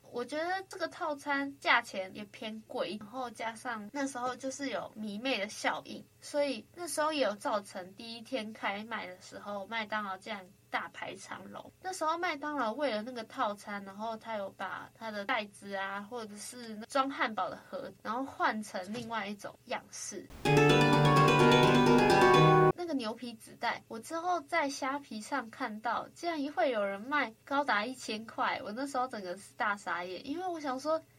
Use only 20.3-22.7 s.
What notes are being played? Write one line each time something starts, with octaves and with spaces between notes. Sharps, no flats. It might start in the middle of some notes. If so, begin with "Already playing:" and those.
D3 G#4
A4
G3 A#3 B4
D5
D3 D5
C#5
G3 A#3 C5
B4
B2 A#4
B4
G3 B3 C5
B4
B2 A#4
G#4
G3 B3 G4
F#4
D#3 B4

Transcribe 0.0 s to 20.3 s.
我觉得这个套餐价钱也偏贵，然后加上那时候就是有迷妹的效应，所以那时候也有造成第一天开卖的时候，麦当劳这样。大排长龙。那时候麦当劳为了那个套餐，然后他有把他的袋子啊，或者是装汉堡的盒，然后换成另外一种样式。